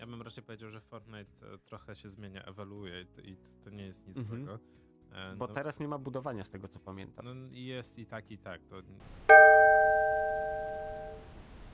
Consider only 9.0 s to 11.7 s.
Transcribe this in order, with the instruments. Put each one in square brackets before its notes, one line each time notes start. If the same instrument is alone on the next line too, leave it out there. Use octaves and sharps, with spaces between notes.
[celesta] A4 D#5 G5 G6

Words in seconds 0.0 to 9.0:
Ja bym raczej powiedział, że Fortnite e, trochę się zmienia, ewoluuje i to, i to nie jest nic Mhm. złego. E, Bo no, teraz nie ma budowania z tego co pamiętam. no jest i tak, i tak, to